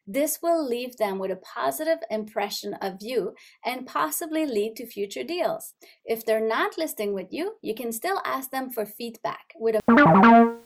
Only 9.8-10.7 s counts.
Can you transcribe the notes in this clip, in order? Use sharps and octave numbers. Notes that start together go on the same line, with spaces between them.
A#3
D4
E3
G3
A#3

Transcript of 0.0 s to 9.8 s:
This will leave them with a positive impression of you and possibly lead to future deals. If they're not listing with you, you can still ask them for feedback with a